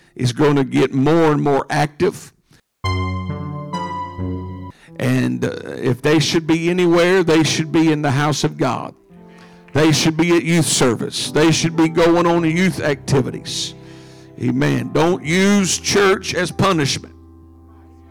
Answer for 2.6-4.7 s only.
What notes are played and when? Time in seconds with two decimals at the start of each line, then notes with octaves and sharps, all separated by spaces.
2.84 F#2 C6
3.29 D3
3.73 F3 B5
4.18 F#2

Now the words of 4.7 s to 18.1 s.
And uh, if they should be anywhere, they should be in the house of God. They should be at youth service. They should be going on youth activities. Amen. Don't use church as punishment.